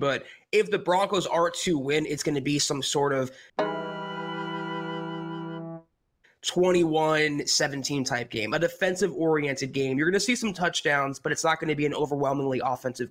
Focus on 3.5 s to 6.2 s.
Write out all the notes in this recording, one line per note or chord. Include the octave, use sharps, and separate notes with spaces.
E3 G3 G#3 D#4 B4 B5 F6